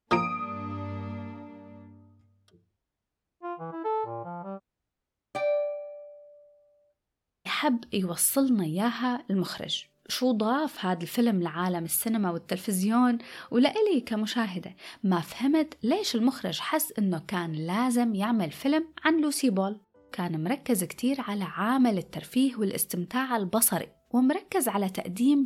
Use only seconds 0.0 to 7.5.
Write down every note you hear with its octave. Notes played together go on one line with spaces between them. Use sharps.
G2 A#2 F3 A#3 D4 A#4 D#6 D7
F4
E3
E4
A4
A#2
F3
G3
D5 G5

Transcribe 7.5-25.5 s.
حب يوصلنا إياها المخرج؟ شو ضاف هذا الفيلم لعالم السينما والتلفزيون؟ ولإلي كمشاهدة ما فهمت ليش المخرج حس إنه كان لازم يعمل فيلم عن لوسي بول؟ كان مركز كتير على عامل الترفيه والاستمتاع البصري ومركز على تقديم